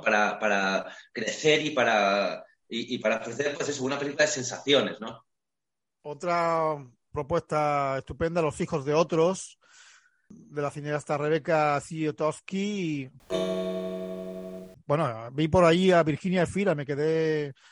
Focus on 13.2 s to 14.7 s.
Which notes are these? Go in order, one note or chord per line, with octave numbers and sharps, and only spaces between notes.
F#2 E3 C#4